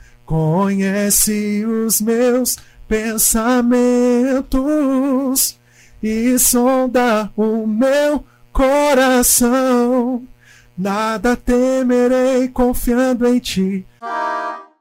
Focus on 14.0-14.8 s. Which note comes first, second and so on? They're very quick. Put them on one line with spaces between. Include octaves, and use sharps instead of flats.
A#3 G4 E4 D#4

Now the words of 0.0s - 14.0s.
Conhece os meus pensamentos e sonda o meu coração. Nada temerei confiando em ti.